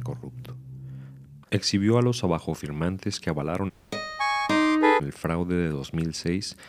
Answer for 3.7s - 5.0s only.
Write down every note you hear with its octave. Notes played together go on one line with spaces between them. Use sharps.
D#5
G#5 C#6
D#4 C6 D6
G#4 A4 B4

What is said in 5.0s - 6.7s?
el fraude de 2006